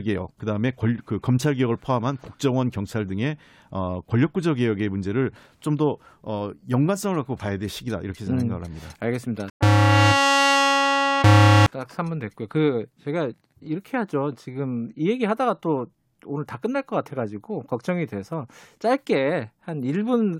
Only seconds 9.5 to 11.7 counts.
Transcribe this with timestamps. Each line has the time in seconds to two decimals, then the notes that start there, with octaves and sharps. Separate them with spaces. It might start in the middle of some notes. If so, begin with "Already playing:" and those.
9.62 G#2 C#4
11.24 G#2 C#4